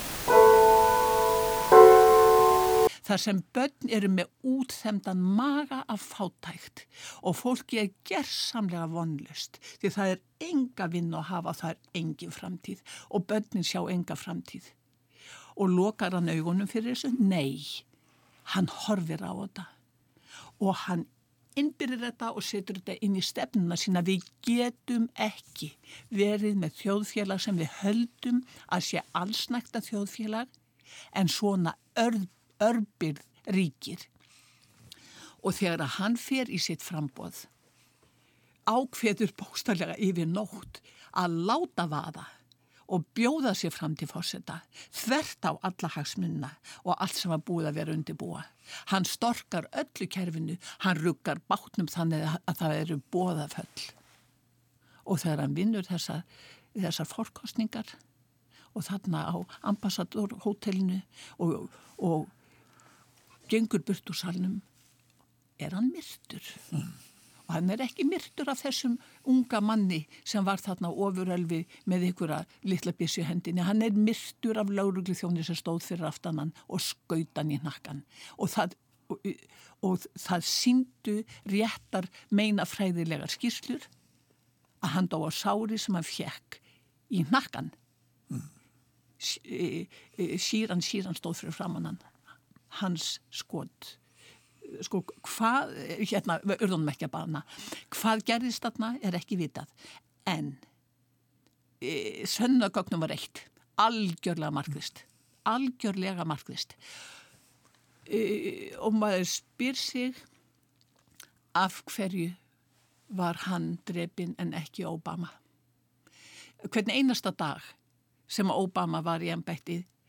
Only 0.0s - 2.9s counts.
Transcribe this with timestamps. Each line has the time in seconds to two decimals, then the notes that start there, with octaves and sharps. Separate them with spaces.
0.28 A3 B4 B5
1.72 F#4 A4 C5 B5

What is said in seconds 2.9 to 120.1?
þar sem börn eru með útþemdan maga af fátækt og fólki er gerðsamlega vonlust því það er enga vinn að hafa það er engin framtíð og börnin sjá enga framtíð. Og lokar hann augunum fyrir þessu? Nei, hann horfir á þetta og hann innbyrðir þetta og setur þetta inn í stefnuna sína. Við getum ekki verið með þjóðfélag sem við höldum að sé allsnækta þjóðfélag en svona örð, örbyrð ríkir. Og þegar að hann fer í sitt frambóð ákveður bóstallega yfir nótt að láta vaða og bjóða sér fram til fórseta þvert á alla hagsmunna og allt sem var búið að vera undirbúa. Hann storkar öllu kerfinu, hann ruggar bátnum þannig að það eru bóðaföll. Og þegar hann vinnur þessar, þessar fórkostningar og þarna á ambassadorhótelinu og, og gengur burt úr salnum, er hann myrtur. Mm og hann er ekki myrtur af þessum unga manni sem var þarna ofurölfi með að litla bísi hendinni, hann er myrtur af laurugli þjóni sem stóð fyrir aftanan og skautan í nakkan og það, og, og það síndu réttar meina fræðilegar skýrslur að hann dó á sári sem hann fjekk í nakkan mm. síran síran stóð fyrir framannan hans skot sko hvað, hérna, urðunum ekki að bana. Hvað gerðist þarna er ekki vitað. En e, sönnagögnum var eitt. Algjörlega markvist algjörlega markvist e, og maður spyr sig af hverju var hann drefin en ekki Obama? Hvern einasta dag sem Obama var í ennbætti